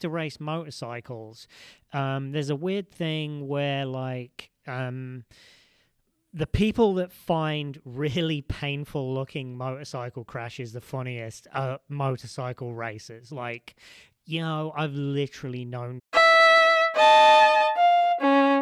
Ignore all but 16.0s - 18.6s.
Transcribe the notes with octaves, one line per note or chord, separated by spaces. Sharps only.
E5
D#5 A5
F5
C#4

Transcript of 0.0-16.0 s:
to race motorcycles, um, there's a weird thing where like um, the people that find really painful looking motorcycle crashes the funniest are motorcycle racers. Like, you know, I've literally known